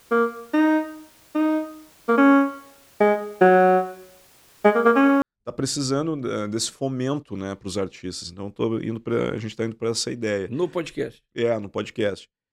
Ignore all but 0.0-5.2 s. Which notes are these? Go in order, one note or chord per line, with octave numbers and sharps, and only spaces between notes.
A#3
D#4
D#4
A#3
C#4
G#3
F#3
G#3
A#3
A#3
C#4